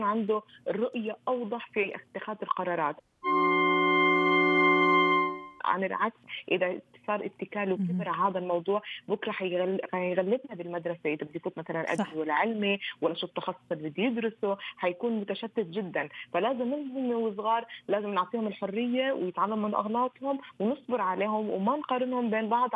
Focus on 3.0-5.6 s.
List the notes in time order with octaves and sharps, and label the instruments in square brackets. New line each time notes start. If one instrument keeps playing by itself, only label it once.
[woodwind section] F3 D4 F#4 C6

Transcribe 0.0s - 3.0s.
عنده الرؤيه أوضح في اتخاذ القرارات.